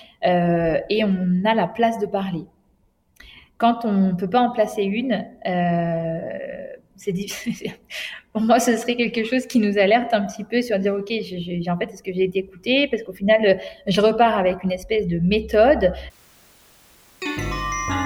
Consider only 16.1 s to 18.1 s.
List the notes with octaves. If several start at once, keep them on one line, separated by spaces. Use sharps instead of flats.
D4 F#4 D#7
G1 G#2 B6
C6 D6 A#6
C7
F#2 C#4 D4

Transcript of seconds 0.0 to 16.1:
et on a la place de parler. Quand on ne peut pas en placer une, Pour moi, ce serait quelque chose qui nous alerte un petit peu sur dire, OK, j'ai, en fait, est-ce que j'ai été écoutée? Parce qu'au final, euh, je repars avec une espèce de méthode,